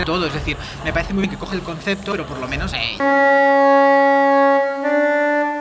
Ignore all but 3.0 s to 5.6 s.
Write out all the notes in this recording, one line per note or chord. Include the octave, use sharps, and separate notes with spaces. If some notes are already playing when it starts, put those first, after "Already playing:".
Already playing: C#4
D4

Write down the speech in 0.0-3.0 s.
todo. Es decir, me parece muy bien que coge el concepto, pero por lo menos, eh,